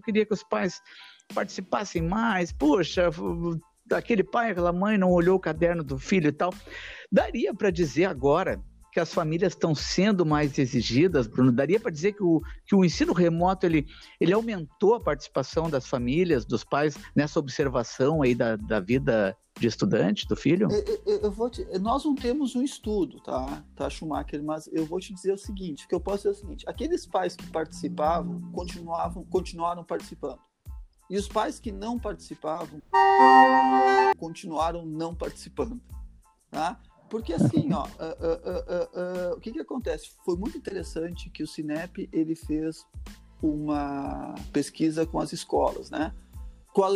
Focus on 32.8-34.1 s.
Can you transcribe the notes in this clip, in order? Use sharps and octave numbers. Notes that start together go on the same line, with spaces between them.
G4 A#5
C4 A#5
C4
G4
G5
A5